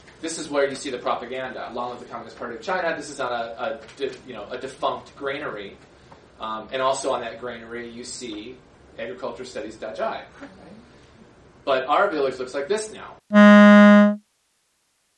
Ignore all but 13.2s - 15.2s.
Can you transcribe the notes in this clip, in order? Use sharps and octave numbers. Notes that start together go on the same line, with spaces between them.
G#3